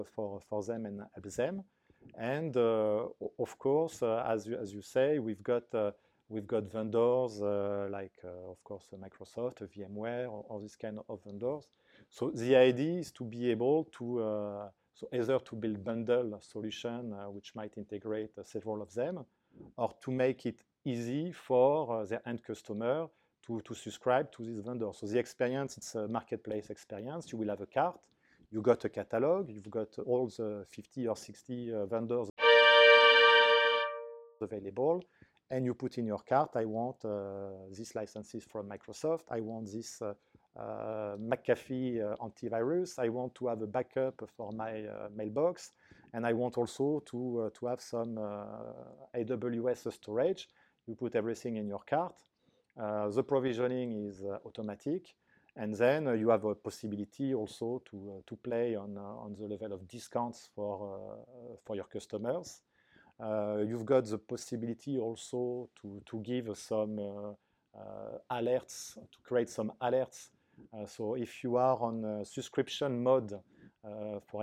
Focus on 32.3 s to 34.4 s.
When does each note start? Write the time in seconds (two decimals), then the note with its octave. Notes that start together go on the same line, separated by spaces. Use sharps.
32.41 A#4 D5 G6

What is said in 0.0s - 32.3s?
for, for them and help them. And of course, as, you, as you say, we've got We've got vendors uh, like, uh, of course, uh, Microsoft, VMware, or, or, this kind of vendors. So the idea is to be able to, so either to build bundle solution which might integrate several of them, or to make it easy for the end customer to, to subscribe to this vendor. So the experience, it's a marketplace experience. You will have a cart, you got a catalog, you've got all the 50 or 60 uh, vendors